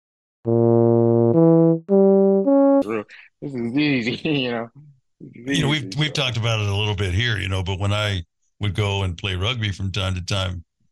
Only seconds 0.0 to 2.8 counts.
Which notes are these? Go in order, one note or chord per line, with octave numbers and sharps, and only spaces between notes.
A#2
E3
G3
C#4